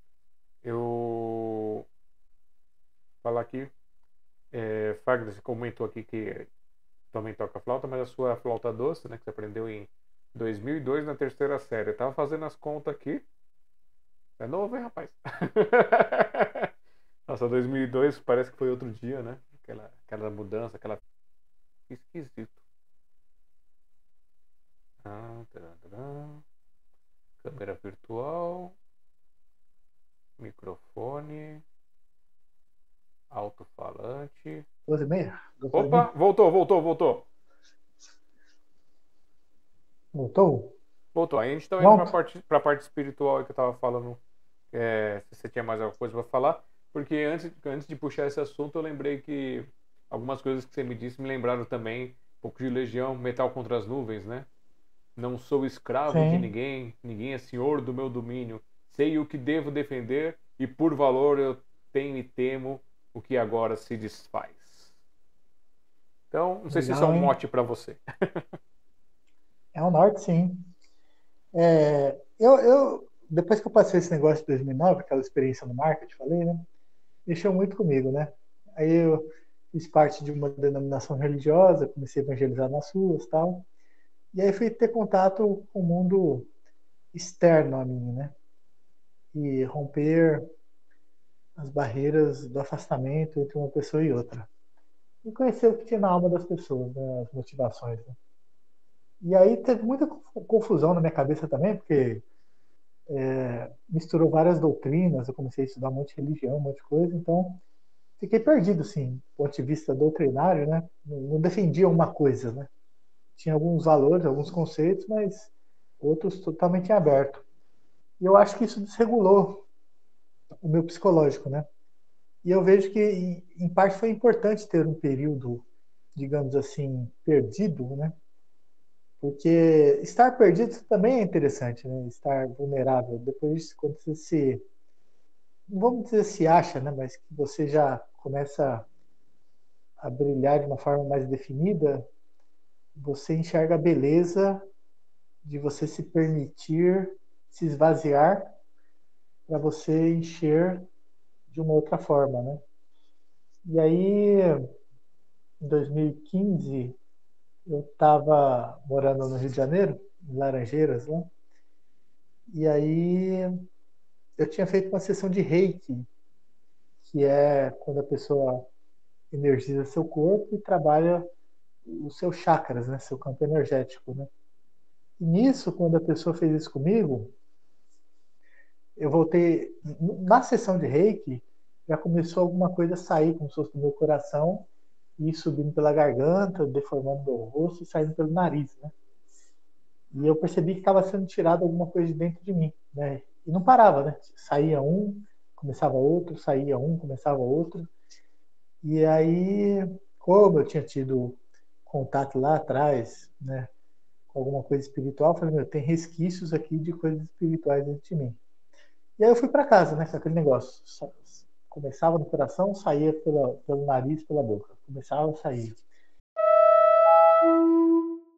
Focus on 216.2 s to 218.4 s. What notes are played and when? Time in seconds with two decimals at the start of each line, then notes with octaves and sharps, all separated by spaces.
216.38 D#5 E5
217.05 G#5
217.42 E4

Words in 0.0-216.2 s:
Eu falar aqui. É, Fagner, comentou aqui que também toca flauta, mas a sua flauta doce, né, que você aprendeu em 2002 na terceira série. Eu tava fazendo as contas aqui. É novo, hein, rapaz? Nossa, 2002 parece que foi outro dia, né? Aquela, aquela mudança, aquela. Esquisito. Ah, Câmera virtual. Microfone. Alto-falante. 12 meia? Opa, voltou, voltou, voltou. Voltou? Voltou. Aí a gente está indo para a parte, parte espiritual que eu estava falando. É, se você tinha mais alguma coisa para falar. Porque antes, antes de puxar esse assunto, eu lembrei que algumas coisas que você me disse me lembraram também um pouco de Legião, Metal contra as Nuvens, né? Não sou escravo Sim. de ninguém, ninguém é senhor do meu domínio. Sei o que devo defender e por valor eu tenho e temo o que agora se desfaz. Então, não sei Legal, se isso é um mote para você. é um norte, sim. É, eu, eu, depois que eu passei esse negócio de 2009, aquela experiência no marketing, falei, né? Mexeu muito comigo, né? Aí eu fiz parte de uma denominação religiosa, comecei a evangelizar nas ruas tal. E aí fui ter contato com o mundo externo a mim, né? E romper as barreiras do afastamento entre uma pessoa e outra. E conhecer o que tinha na alma das pessoas, né? as motivações. Né? E aí teve muita confusão na minha cabeça também, porque é, misturou várias doutrinas, eu comecei a estudar um monte de religião, um monte de coisa, então fiquei perdido, assim, do ponto de vista doutrinário, né? Não, não defendia uma coisa, né? Tinha alguns valores, alguns conceitos, mas outros totalmente aberto. E eu acho que isso desregulou o meu psicológico, né? E eu vejo que, em parte, foi importante ter um período, digamos assim, perdido, né? Porque estar perdido também é interessante, né? Estar vulnerável. Depois, quando você se. Não vamos dizer se acha, né? Mas que você já começa a brilhar de uma forma mais definida, você enxerga a beleza de você se permitir se esvaziar para você encher de uma outra forma, né? E aí, em 2015, eu estava morando no Rio de Janeiro, em Laranjeiras, né? E aí eu tinha feito uma sessão de reiki, que é quando a pessoa energiza seu corpo e trabalha os seus chakras, né? Seu campo energético, né? E nisso, quando a pessoa fez isso comigo, eu voltei na sessão de reiki, já começou alguma coisa a sair como se fosse do meu coração e subindo pela garganta, deformando meu rosto e saindo pelo nariz, né? E eu percebi que estava sendo tirado alguma coisa de dentro de mim, né? E não parava, né? Saía um, começava outro, saía um, começava outro. E aí, como eu tinha tido contato lá atrás, né, com alguma coisa espiritual, eu falei, meu, tem resquícios aqui de coisas espirituais dentro de mim. E aí eu fui para casa, né, com aquele negócio. Começava no coração, saía pela, pelo nariz, pela boca. Começava, saía.